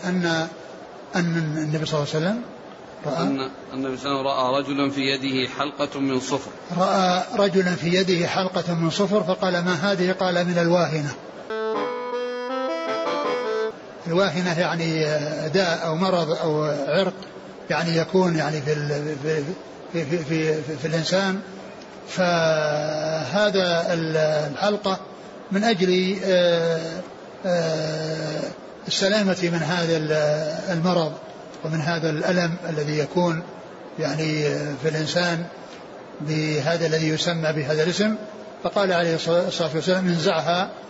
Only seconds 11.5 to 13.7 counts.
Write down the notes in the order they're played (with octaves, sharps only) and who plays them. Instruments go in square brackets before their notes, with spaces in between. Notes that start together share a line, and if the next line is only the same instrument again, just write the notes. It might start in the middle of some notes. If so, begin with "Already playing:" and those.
Already playing: [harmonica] A3
D3 G#3 B3
B3
C4
E4
A3 C4 E4
F3 B3 D4
D3 G#3 B3
A3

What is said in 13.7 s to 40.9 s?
الواهنة يعني داء أو مرض أو عرق يعني يكون يعني في في في في, في, في, في الإنسان. فهذا الحلقة من أجل آه، آه، السلامة من هذا المرض. ومن هذا الألم الذي يكون يعني في الإنسان بهذا الذي يسمى بهذا الاسم فقال عليه الصلاة والسلام انزعها